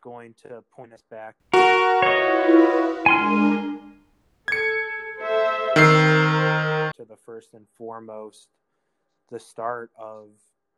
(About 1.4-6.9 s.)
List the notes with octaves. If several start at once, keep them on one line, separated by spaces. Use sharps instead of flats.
F#4 A#4
E4 F4 B4 C#5 D#5
G#3 D4 A#4 G#5 C6 F6
A4 G#6 C#7
A4 C5 E5
D#3 C4 B4 E6 C7
A#4 C5